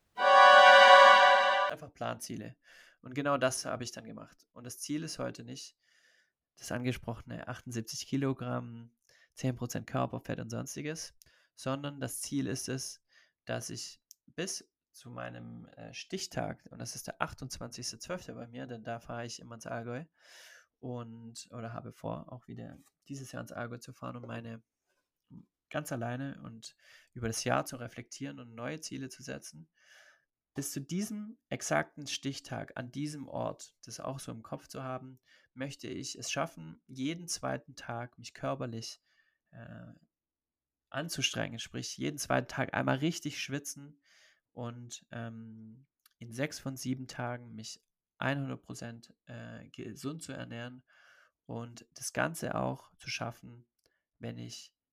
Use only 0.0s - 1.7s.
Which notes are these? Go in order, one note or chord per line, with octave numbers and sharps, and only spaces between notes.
C#5 D5 F#5 G5 B5